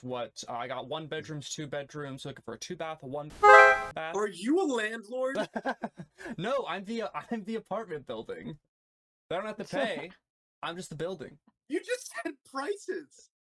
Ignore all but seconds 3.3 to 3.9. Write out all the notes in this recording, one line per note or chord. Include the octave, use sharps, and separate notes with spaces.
G#4 C5 E5 G5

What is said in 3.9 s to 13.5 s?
bath. are you a landlord no, I'm the I'm the apartment building. They don't have to pay. I'm just the building. you just said prices